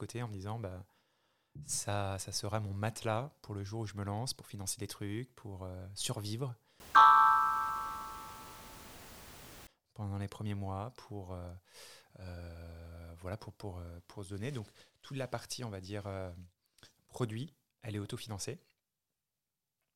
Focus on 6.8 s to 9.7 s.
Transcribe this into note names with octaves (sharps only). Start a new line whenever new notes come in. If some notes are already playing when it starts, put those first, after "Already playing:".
A5 B5 C#6 D6 E6 G6